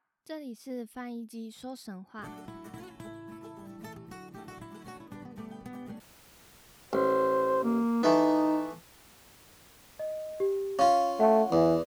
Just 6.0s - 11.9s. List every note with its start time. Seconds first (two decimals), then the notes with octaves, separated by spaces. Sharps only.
6.93 A1 C5
7.63 A#3
8.03 E3 A3 B3 D#4
9.99 D#5
10.40 G4
10.79 C#4 F4 F5
11.20 A3 F#5
11.52 E2 E3